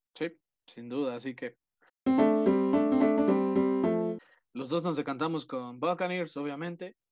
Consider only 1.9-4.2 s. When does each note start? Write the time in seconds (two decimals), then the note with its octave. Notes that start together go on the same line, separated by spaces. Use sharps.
2.06 C4
2.18 A3 D4
2.46 G3 C4
2.73 A3 D4
2.92 C4
3.00 A3 D4
3.18 D4
3.28 G3 C4
3.56 G3 C4
3.83 F3 A3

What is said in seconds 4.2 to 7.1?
los dos nos decantamos con Buccaneers, obviamente.